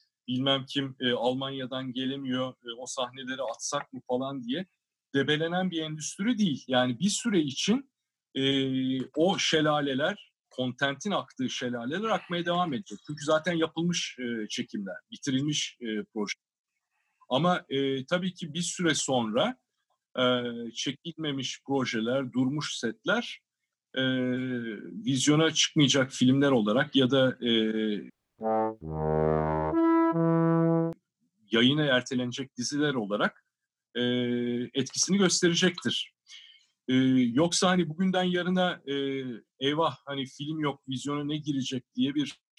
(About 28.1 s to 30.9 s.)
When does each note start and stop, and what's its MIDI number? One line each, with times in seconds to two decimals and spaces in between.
28.42 28.67 45
28.84 29.72 39
29.73 30.10 64
30.13 30.89 52